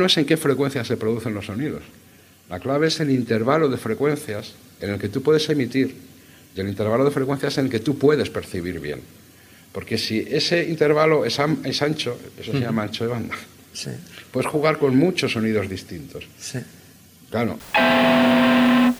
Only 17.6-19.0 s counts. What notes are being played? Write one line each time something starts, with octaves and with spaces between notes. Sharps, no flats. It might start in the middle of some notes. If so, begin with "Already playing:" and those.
B3 C4 C5 E5 G#5